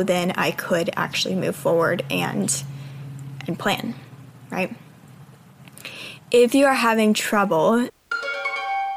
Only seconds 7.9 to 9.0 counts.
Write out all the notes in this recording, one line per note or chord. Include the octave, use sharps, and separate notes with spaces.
F6
C#5
G5
C#6
G5